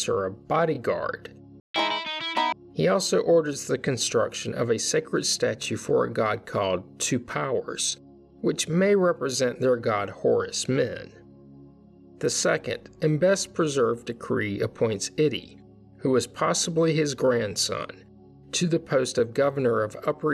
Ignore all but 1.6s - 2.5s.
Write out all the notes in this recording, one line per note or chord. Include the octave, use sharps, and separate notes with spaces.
E3 G#3 D#4 E4
E4
D#4
E4
B3 D#4 E4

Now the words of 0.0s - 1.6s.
her a bodyguard.